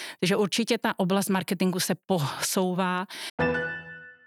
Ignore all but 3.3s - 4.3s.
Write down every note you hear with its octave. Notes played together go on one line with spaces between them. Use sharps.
E2 B4 A6 E7
F#6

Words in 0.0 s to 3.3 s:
Takže určitě ta oblast marketingu se posouvá.